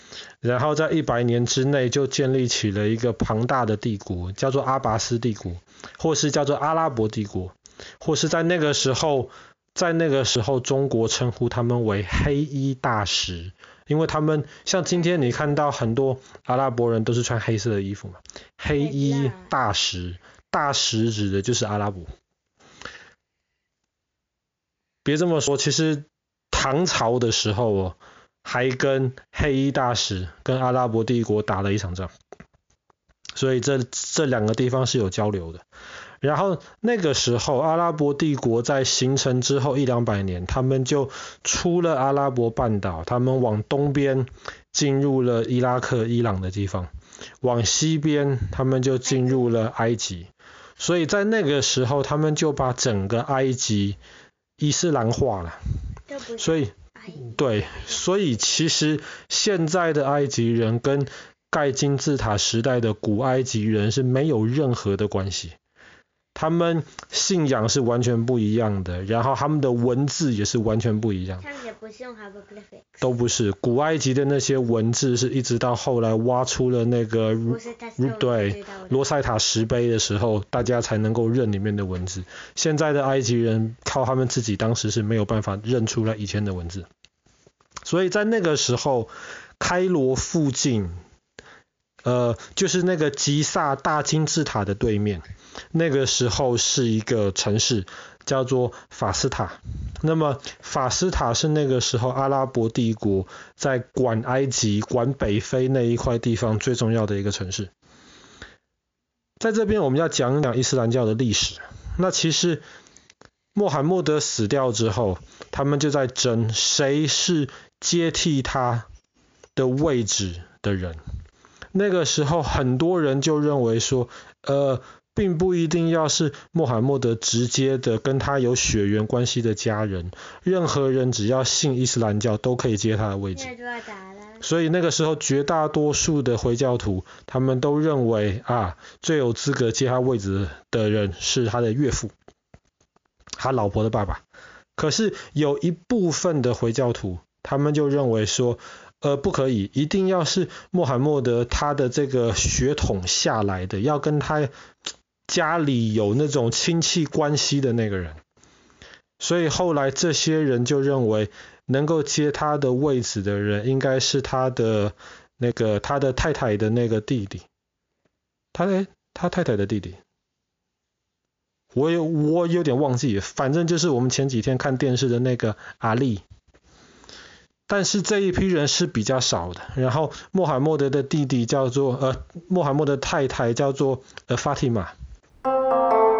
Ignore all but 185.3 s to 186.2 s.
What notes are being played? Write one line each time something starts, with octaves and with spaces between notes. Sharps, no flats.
C4
A#3
A3